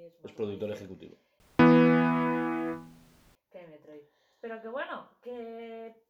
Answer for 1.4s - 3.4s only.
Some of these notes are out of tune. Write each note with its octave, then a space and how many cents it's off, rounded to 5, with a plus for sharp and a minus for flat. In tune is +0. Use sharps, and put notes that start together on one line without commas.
E3 +0 B3 +0